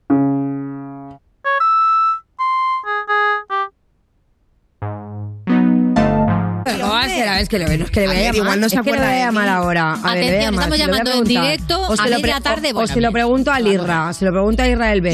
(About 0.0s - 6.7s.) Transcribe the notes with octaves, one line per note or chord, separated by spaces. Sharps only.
C#3
C#5
E6
C6
G#4
G#4
G4
G#2
F#3 B3 D#4
G1 D3 A3 D#5 F5 A5
G#2 F3